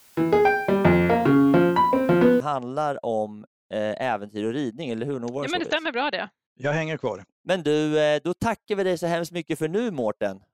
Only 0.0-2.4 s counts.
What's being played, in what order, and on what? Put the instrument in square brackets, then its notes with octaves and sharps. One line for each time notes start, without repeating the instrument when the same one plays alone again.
[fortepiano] E3
G#4
G5
G3
F2
A#3
C#3
F3
B5
C4
F3
B3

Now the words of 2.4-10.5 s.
handlar om eh, äventyr och ridning, eller hur? ja, men det stämmer bra det. Jag hänger kvar. Men du, eh, då tackar vi dig så hemskt mycket för nu, Mårten.